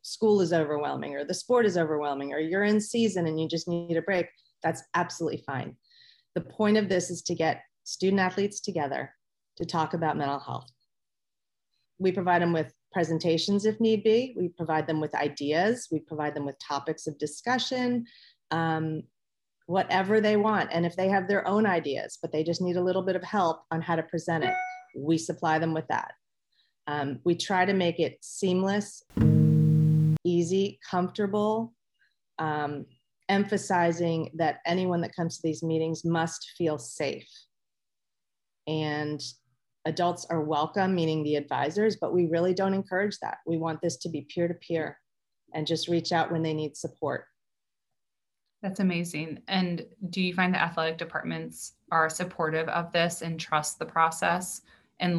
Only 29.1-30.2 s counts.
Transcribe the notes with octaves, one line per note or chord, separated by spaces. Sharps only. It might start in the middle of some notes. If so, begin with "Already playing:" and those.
A2 D#3